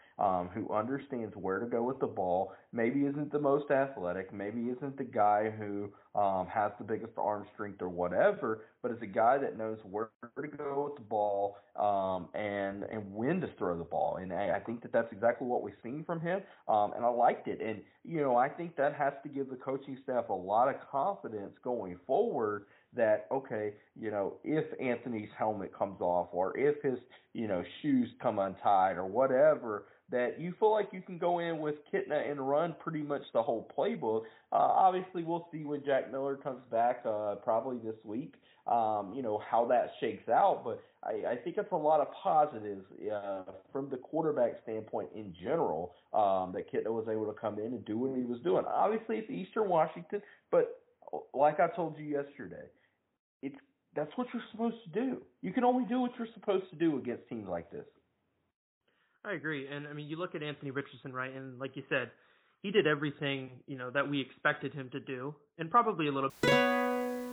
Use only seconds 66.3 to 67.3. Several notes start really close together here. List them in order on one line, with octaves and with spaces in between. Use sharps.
B4 C#5 B3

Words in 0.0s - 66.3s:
um, who understands where to go with the ball. Maybe isn't the most athletic. Maybe isn't the guy who um, has the biggest arm strength or whatever, but is a guy that knows where to go with the ball um, and and when to throw the ball. And I, I think that that's exactly what we've seen from him, um, and I liked it. And you know, I think that has to give the coaching staff a lot of confidence going forward that okay, you know, if Anthony's helmet comes off or if his, you know, shoes come untied or whatever, that you feel like you can go in with Kitna and run pretty much the whole playbook. Uh, obviously, we'll see when Jack Miller comes back, uh, probably this week. Um, you know how that shakes out, but I, I think it's a lot of positives uh, from the quarterback standpoint in general um, that Kitna was able to come in and do what he was doing. Obviously, it's Eastern Washington, but like I told you yesterday, it's that's what you're supposed to do. You can only do what you're supposed to do against teams like this. I agree. And I mean, you look at Anthony Richardson, right? And like you said, he did everything, you know, that we expected him to do and probably a little